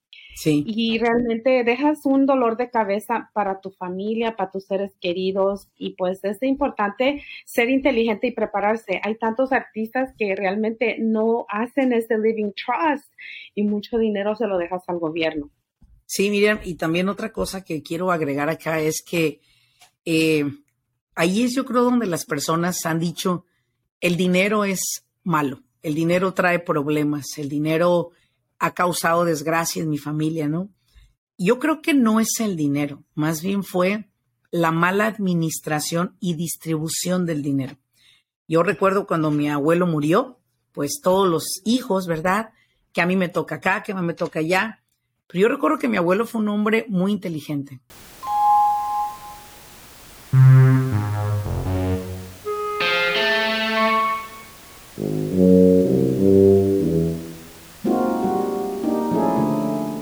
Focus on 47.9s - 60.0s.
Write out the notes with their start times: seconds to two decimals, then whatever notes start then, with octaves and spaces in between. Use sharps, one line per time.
48.23 G#5 C6
50.33 C3
50.92 G#2
51.45 F1
51.65 F#2
52.46 G#4
52.81 F3
53.16 A3
53.77 C#6
54.97 G#1
55.32 F#2
55.84 C2
56.17 G2
56.80 E2
57.84 G#3 A#3 C4 D#4 F4 F#4
58.23 G3 F#4
58.83 A#3 D4 D#4 G4
59.11 F3 A3 C#4 E4 G#4 A4
59.36 D3 A3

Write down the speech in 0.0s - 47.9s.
Sí. Y realmente dejas un dolor de cabeza para tu familia, para tus seres queridos y pues es importante ser inteligente y prepararse. Hay tantos artistas que realmente no hacen este living trust y mucho dinero se lo dejas al gobierno. Sí, Miriam, y también otra cosa que quiero agregar acá es que eh, ahí es yo creo donde las personas han dicho, el dinero es malo, el dinero trae problemas, el dinero ha causado desgracia en mi familia, ¿no? Yo creo que no es el dinero, más bien fue la mala administración y distribución del dinero. Yo recuerdo cuando mi abuelo murió, pues todos los hijos, ¿verdad? Que a mí me toca acá, que a mí me toca allá. Pero yo recuerdo que mi abuelo fue un hombre muy inteligente.